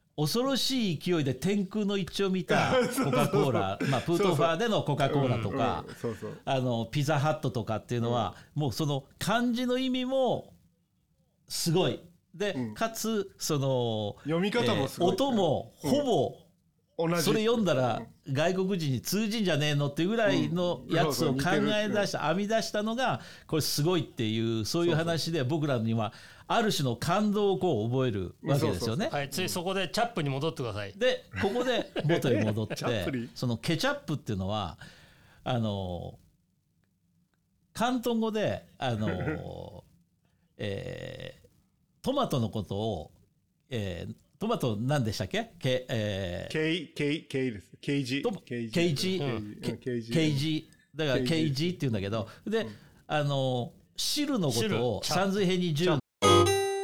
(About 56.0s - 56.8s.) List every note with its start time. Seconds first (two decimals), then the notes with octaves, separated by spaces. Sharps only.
56.22 G2 F3 G#4
56.46 G4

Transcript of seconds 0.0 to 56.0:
恐ろしい勢いで天空の一致を見たコカ・コーラまあプートファーでのコカ・コーラとかピザハットとかっていうのは、もうその漢字の意味もすごいで、かつその読み方もすごい。音もほぼ同じ。それ読んだら外国人に通じんじゃねえのっていうぐらいのやつを考え出した編み出したのがこれすごいっていうそういう話で僕らにはある種の感動をこう覚えるわけですよね。はい、ついそこでチャップに戻ってください。でここで元に戻ってそのケチャップっていうのはあの広東語であの、えートマトのことを、えートマト何でしたっけ？け、えー K、K、K です。KG KG、KG ケージ。だから KG KG って言うんだけどで、あの汁のことを三髄編に10チャップ。